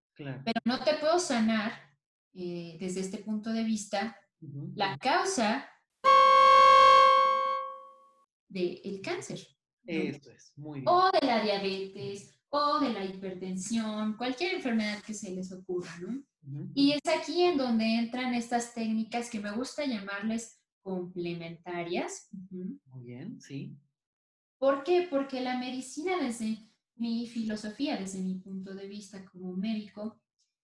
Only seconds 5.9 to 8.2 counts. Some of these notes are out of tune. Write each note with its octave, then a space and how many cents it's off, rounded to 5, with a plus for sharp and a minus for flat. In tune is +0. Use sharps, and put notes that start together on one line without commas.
C5 +20 C#6 +0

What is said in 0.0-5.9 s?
pero no te puedo sanar eh, desde este punto de vista la causa